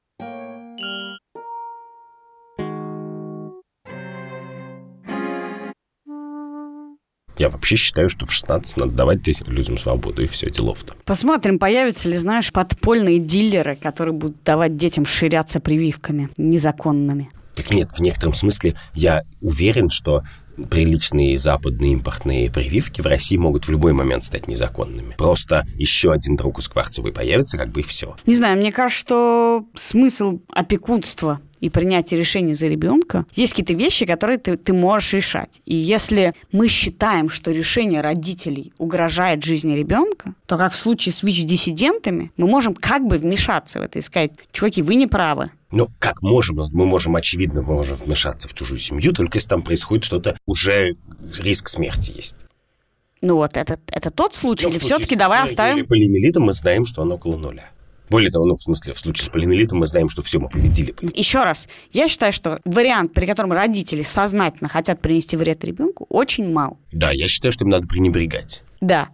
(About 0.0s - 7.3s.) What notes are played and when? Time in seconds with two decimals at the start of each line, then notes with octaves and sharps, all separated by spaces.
0.20 A2 A#3 C#5 G5
0.78 G3 F6 F7 F#7
1.35 A#4
2.59 D#3 G#3 F#4
3.86 C3 F#3 C5
5.05 F#3 G#3 C4 C#4 F4 G#4
6.06 D4